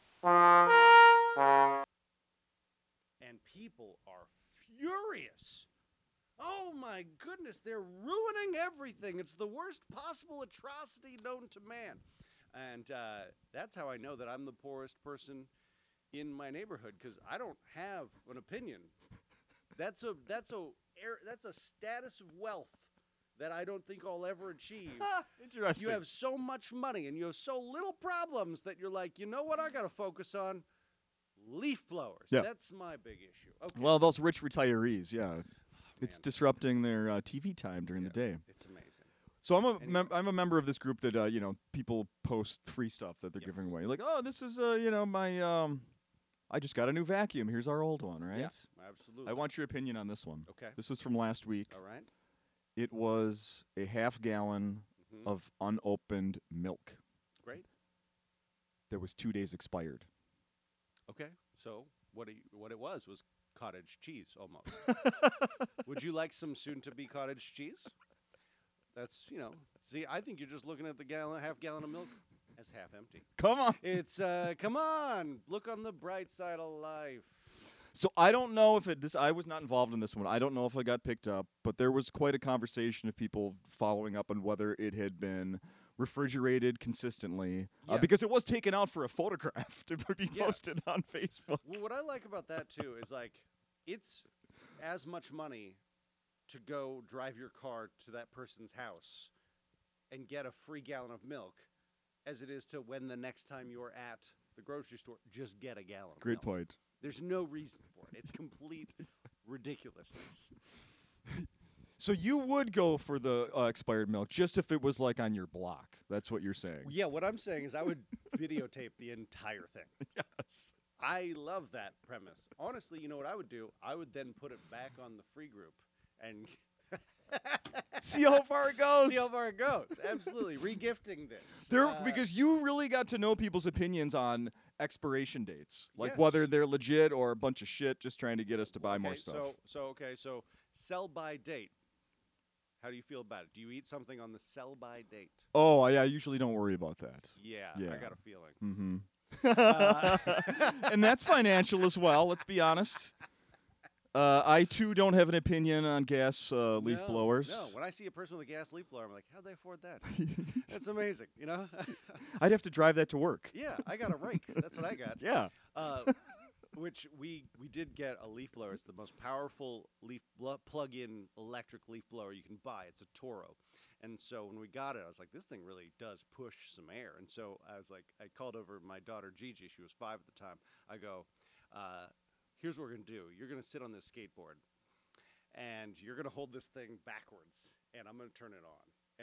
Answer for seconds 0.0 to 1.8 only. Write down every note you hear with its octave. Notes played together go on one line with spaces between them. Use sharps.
F3
A#4
C#3